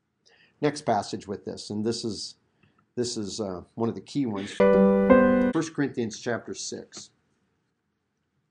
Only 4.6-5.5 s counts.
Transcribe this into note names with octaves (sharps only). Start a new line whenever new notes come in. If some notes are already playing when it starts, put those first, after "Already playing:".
Already playing: G3 B4 D5
G3
B3 C5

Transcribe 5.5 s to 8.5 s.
1 Corinthians chapter six.